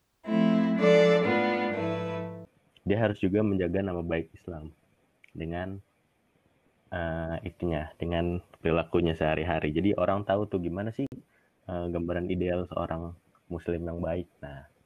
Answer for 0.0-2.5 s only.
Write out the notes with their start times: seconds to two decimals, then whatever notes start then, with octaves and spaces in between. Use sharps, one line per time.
0.27 F3 A3 C4 E4
0.75 F3 G#3 D4 A4 D5
1.23 A2 G#3 B3 D4 F4
1.72 G#2 F3 A3 E4 B4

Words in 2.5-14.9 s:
dia harus juga menjaga nama baik Islam dengan eh itunya, dengan perilakunya sehari-hari. Jadi orang tahu tuh gimana sih eh, gambaran ideal seorang muslim yang baik. Nah,